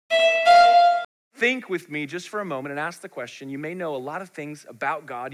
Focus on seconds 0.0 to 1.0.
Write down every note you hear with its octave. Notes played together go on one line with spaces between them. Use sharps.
E5
F5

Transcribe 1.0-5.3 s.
think with me just for a moment and ask the question. You may know a lot of things about God.